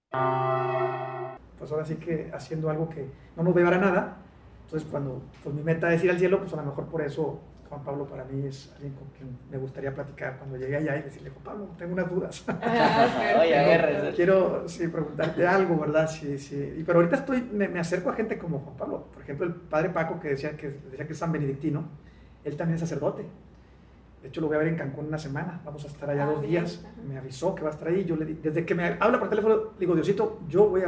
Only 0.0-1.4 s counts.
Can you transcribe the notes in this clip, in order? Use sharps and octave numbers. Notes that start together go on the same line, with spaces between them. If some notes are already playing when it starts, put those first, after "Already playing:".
C3 F#4 E5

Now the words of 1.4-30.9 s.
pues ahora sí que haciendo algo que no nos va a llevar a nada. Entonces, cuando pues mi meta es ir al cielo, pues a lo mejor por eso Juan Pablo para mí es alguien con quien me gustaría platicar cuando llegue allá y decirle, Juan Pablo, tengo unas dudas. Ah, Oye. Quiero sí, preguntarte algo, ¿verdad? Sí, sí. Y, pero ahorita estoy, me, me acerco a gente como Juan Pablo. Por ejemplo, el padre Paco, que decía que, decía que es San Benedictino, él también es sacerdote. De hecho, lo voy a ver en Cancún una semana. Vamos a estar allá Ah, dos bien. días. Ajá. Me avisó que va a estar ahí. Yo le di- desde que me habla por teléfono, le digo, Diosito, yo voy a